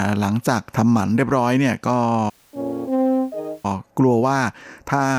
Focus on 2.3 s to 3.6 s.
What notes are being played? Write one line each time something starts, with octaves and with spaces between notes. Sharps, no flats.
F2 A#2 C#4
C4
D#3 G#4 D#5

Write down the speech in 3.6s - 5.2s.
กลัวว่าถ้า